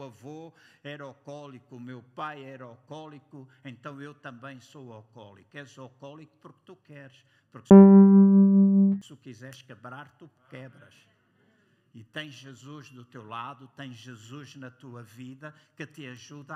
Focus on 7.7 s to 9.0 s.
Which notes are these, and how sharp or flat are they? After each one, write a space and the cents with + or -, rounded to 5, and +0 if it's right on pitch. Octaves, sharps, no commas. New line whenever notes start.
G3 +0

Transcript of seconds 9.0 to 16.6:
se tu quiseres quebrar, tu quebras. E tens Jesus do teu lado, tens Jesus na tua vida que te ajuda